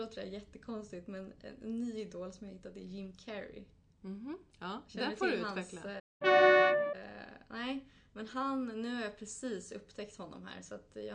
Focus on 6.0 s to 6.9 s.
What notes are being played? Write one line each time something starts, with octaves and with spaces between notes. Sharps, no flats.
F#4 D5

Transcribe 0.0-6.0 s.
låter det jättekonstigt men en ny idol som jag hittade är Jim Carrey. Mhm. Ja, Känner där får du till hans, utveckla.